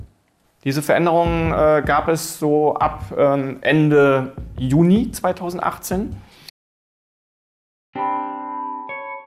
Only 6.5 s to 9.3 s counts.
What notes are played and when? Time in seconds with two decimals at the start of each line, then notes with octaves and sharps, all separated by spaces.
7.95 C4 D4 G4 A5 B5
8.89 C#5